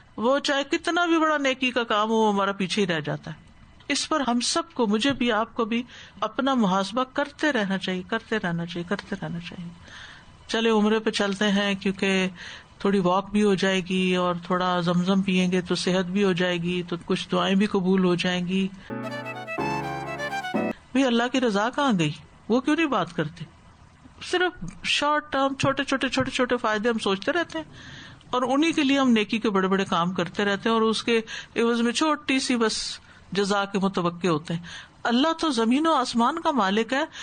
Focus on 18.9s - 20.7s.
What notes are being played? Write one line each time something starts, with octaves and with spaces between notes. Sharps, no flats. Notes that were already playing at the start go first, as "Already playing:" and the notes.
Already playing: B2 A3 C#4 E4 A4
E5
D5
E5
F#5
E5
C#2 C#3 E3 A5
G5
E5
D5
G5
F#5
A2 F#3 B3 D4 E5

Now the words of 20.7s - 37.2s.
اللہ کی رضا کہاں گئی؟ وہ کیوں نہیں بات کرتے؟ صرف شارٹ ٹرم چھوٹے چھوٹے چھوٹے چھوٹے فائدے ہم سوچتے رہتے ہیں اور انہیں کے لیے ہم نیکی کے بڑے بڑے کام کرتے رہتے ہیں اور اس کے عوض میں چھوٹی سی بس جزا کے متوقع ہوتے ہیں۔ اللہ تو زمین و آسمان کا مالک ہے،